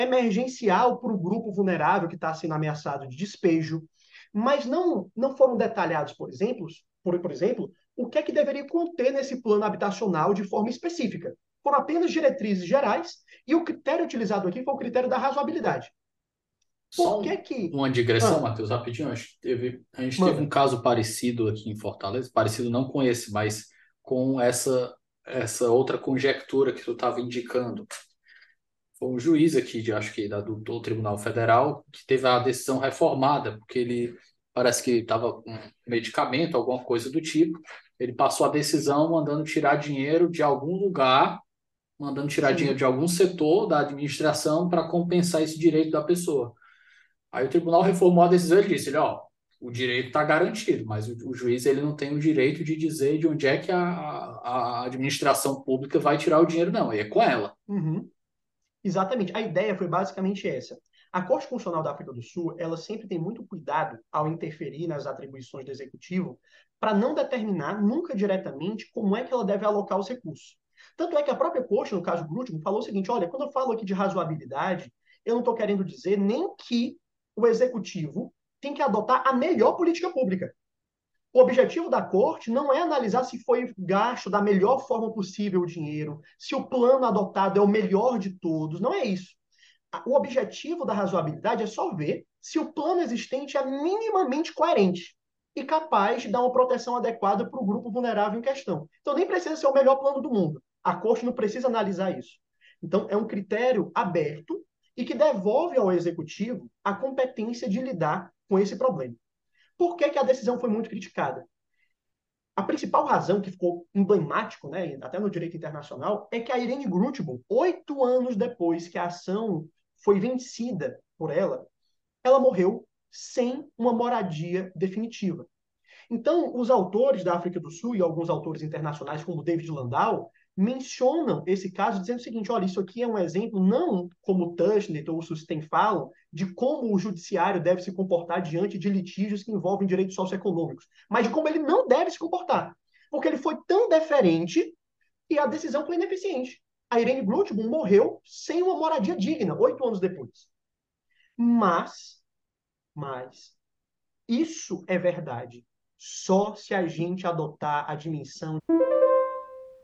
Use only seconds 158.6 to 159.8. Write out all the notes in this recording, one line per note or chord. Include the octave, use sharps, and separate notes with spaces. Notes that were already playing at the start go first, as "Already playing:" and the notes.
E4
C5
D5
C5